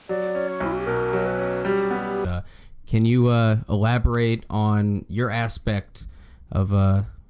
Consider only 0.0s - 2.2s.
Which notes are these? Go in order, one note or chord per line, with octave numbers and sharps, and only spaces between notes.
F#3 D5
C#4
C#5
B1 E4
F#4
G4
B2 A#4
F#3
B4
C#4
G3 G4
B3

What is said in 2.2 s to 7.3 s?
Uh, can you uh, elaborate on your aspect of? Uh,